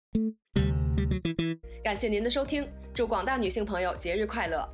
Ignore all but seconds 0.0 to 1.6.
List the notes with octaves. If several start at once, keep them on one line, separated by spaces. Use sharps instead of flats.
A3
D2 C3 G3
G3
F#3
E3
E3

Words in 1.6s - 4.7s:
感谢您的收听，祝广大女性朋友节日快乐！